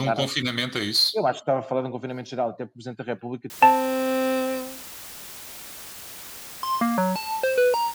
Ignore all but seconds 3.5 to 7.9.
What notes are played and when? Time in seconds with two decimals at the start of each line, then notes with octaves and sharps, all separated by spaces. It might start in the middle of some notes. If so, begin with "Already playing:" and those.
3.62 C4 A5
6.63 C6
6.81 A#3
6.98 F#3
7.16 A5
7.43 C5
7.58 B4
7.74 A#5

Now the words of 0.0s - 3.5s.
um confinamento, é isso? Eu acho que estava a falar de um confinamento geral, até porque o Presidente da República